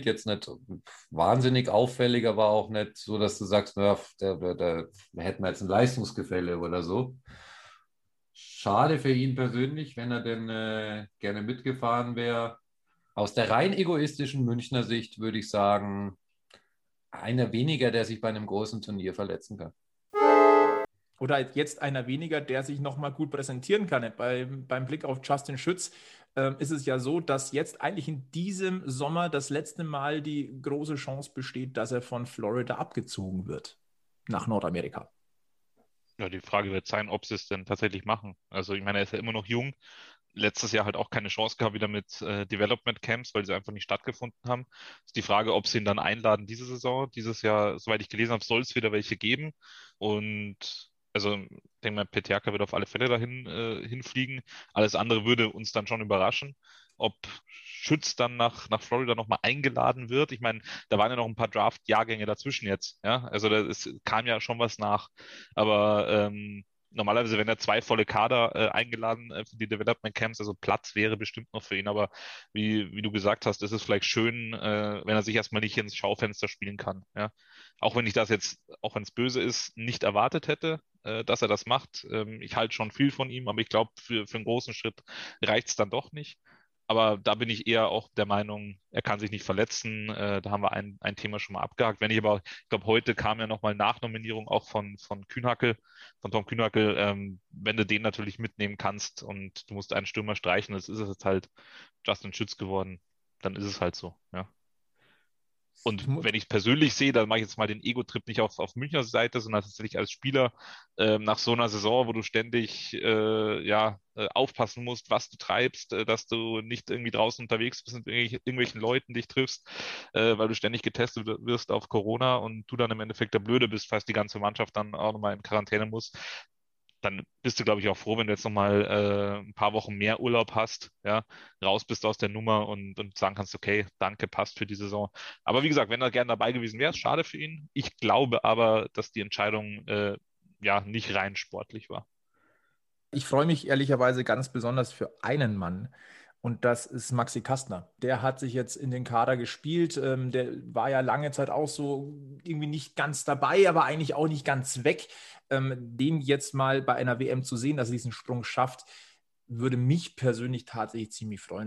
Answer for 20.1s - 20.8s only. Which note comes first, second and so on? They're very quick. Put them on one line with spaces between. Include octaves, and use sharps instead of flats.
G#4 A4 D4 C5 E5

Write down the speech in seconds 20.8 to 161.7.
Oder jetzt einer weniger, der sich nochmal gut präsentieren kann. Bei, beim Blick auf Justin Schütz äh, ist es ja so, dass jetzt eigentlich in diesem Sommer das letzte Mal die große Chance besteht, dass er von Florida abgezogen wird nach Nordamerika. Ja, die Frage wird sein, ob sie es denn tatsächlich machen. Also ich meine, er ist ja immer noch jung. Letztes Jahr halt auch keine Chance gehabt wieder mit äh, Development Camps, weil sie einfach nicht stattgefunden haben. Ist die Frage, ob sie ihn dann einladen diese Saison. Dieses Jahr, soweit ich gelesen habe, soll es wieder welche geben. Und also ich denke mal, Peterka wird auf alle Fälle dahin äh, hinfliegen. Alles andere würde uns dann schon überraschen. Ob Schütz dann nach, nach Florida nochmal eingeladen wird. Ich meine, da waren ja noch ein paar Draft-Jahrgänge dazwischen jetzt. Ja, also da ist, kam ja schon was nach. Aber ähm, normalerweise wenn er zwei volle Kader äh, eingeladen äh, für die Development Camps, also Platz wäre bestimmt noch für ihn, aber wie, wie du gesagt hast, ist es vielleicht schön, äh, wenn er sich erstmal nicht ins Schaufenster spielen kann. Ja? Auch wenn ich das jetzt, auch wenn es böse ist, nicht erwartet hätte, äh, dass er das macht. Ähm, ich halte schon viel von ihm, aber ich glaube, für, für einen großen Schritt reicht es dann doch nicht. Aber da bin ich eher auch der Meinung, er kann sich nicht verletzen. Äh, da haben wir ein, ein Thema schon mal abgehakt. Wenn ich aber, ich glaube, heute kam ja nochmal Nachnominierung auch von, von Kühnhackel, von Tom Kühnhackel. Ähm, wenn du den natürlich mitnehmen kannst und du musst einen Stürmer streichen, das ist es jetzt halt Justin Schütz geworden, dann ist es halt so, ja. Und wenn ich es persönlich sehe, dann mache ich jetzt mal den Ego-Trip nicht auf, auf Münchner Seite, sondern tatsächlich als Spieler ähm, nach so einer Saison, wo du ständig äh, ja, äh, aufpassen musst, was du treibst, äh, dass du nicht irgendwie draußen unterwegs bist mit irgendwelchen Leuten dich triffst, äh, weil du ständig getestet wirst auf Corona und du dann im Endeffekt der Blöde bist, falls die ganze Mannschaft dann auch nochmal in Quarantäne muss dann bist du, glaube ich, auch froh, wenn du jetzt nochmal äh, ein paar Wochen mehr Urlaub hast, ja, raus bist aus der Nummer und, und sagen kannst, okay, danke, passt für die Saison. Aber wie gesagt, wenn er gerne dabei gewesen wäre, schade für ihn. Ich glaube aber, dass die Entscheidung äh, ja nicht rein sportlich war. Ich freue mich ehrlicherweise ganz besonders für einen Mann, und das ist Maxi Kastner. Der hat sich jetzt in den Kader gespielt. Ähm, der war ja lange Zeit auch so irgendwie nicht ganz dabei, aber eigentlich auch nicht ganz weg. Ähm, den jetzt mal bei einer WM zu sehen, dass er diesen Sprung schafft, würde mich persönlich tatsächlich ziemlich freuen.